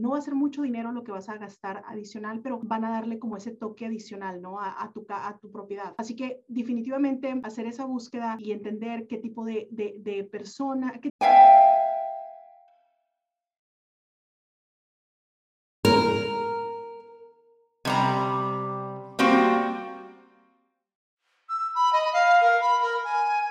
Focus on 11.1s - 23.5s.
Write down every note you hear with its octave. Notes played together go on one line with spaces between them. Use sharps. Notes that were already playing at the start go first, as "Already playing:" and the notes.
E5 F5 G5 G#5
A#4
C3 G3 A#5
G3 A#3 C4 F#4
E6
B5
D#5
F5
A#4
B5
A#4
G#5